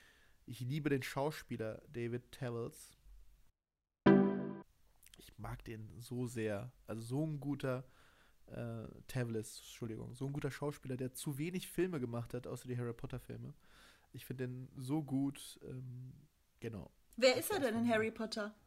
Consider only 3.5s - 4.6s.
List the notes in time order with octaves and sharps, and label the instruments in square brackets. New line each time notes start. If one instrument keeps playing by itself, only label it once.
[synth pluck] D3 G3 B3 E4 G4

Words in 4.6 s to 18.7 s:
Ich mag den so sehr. Also so ein guter äh, Tavlis, Entschuldigung, so ein guter Schauspieler, der zu wenig Filme gemacht hat, außer die Harry Potter Filme. Ich finde den so gut. Ähm, genau. Wer ist er denn in Harry Potter?